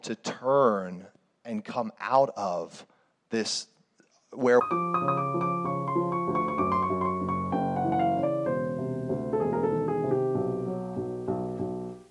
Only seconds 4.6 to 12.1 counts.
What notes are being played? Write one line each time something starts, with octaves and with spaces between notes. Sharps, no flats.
D#6
F3 D6
D#6
C#3
D#6
D6
F3
D6
C#3 C#6
C6
F3
C#6
D2
C#6
C#6
F#2 D6
C6
C#6
F#2
C6
C#6
F#1
C#6
F#1 G5
F#5
E3
F#5
F5
C#3
D5
E1 C5
C3
D2
A4
E1 G#4
A#4
A4
D#3
G#4
C3
G4
B1
F#3
B1
B1
B1